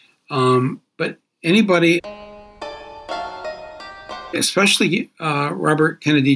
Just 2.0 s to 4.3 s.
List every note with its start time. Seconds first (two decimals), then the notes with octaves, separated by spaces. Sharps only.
2.04 G#3
2.61 A4 D5 G#5
3.09 F#3 E5 F5 A5
3.44 D#5
3.80 G4
4.09 G4 C5 F#5